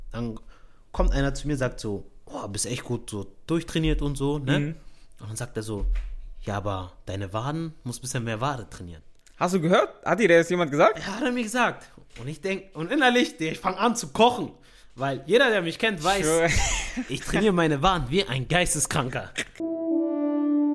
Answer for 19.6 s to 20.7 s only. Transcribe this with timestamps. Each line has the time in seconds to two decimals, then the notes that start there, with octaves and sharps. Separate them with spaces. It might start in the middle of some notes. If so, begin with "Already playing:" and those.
Already playing: E4
19.91 D4